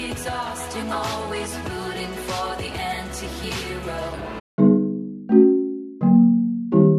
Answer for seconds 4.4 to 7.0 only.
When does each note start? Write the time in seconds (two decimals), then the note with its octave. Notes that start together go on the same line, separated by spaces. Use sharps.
4.58 D3 G3 B3 D#4 G#4
5.29 A3 C#4 F#4
6.01 D3 F#3 A#3
6.72 D#3 G3 C4 E4 G4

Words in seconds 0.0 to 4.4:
exhausting, always rooting for the anti-hero.